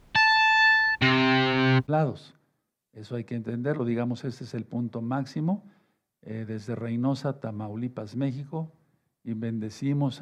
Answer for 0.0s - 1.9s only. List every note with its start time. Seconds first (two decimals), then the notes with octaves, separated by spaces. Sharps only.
0.16 A5
1.02 C3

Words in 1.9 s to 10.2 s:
lados. Eso hay que entenderlo. Digamos, este es el punto máximo eh, desde Reynosa, Tamaulipas, México, y bendecimos